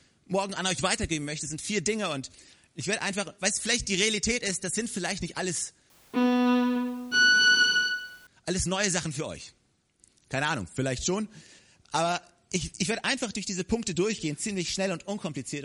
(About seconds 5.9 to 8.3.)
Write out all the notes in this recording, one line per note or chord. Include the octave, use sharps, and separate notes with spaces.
B3
F#6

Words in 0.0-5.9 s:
Morgen an euch weitergeben möchte, sind vier Dinge und ich werde einfach, weißt vielleicht die Realität ist, das sind vielleicht nicht alles,